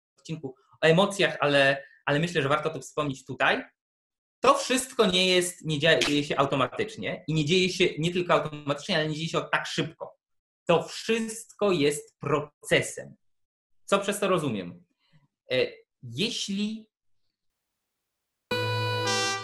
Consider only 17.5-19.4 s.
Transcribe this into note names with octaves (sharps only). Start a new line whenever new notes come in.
A2 B4
G4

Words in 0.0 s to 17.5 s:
odcinku o emocjach, ale, ale myślę, że warto to wspomnieć tutaj. To wszystko nie jest, nie dzieje się automatycznie i nie dzieje się nie tylko automatycznie, ale nie dzieje się tak szybko. To wszystko jest procesem. Co przez to rozumiem? E, jeśli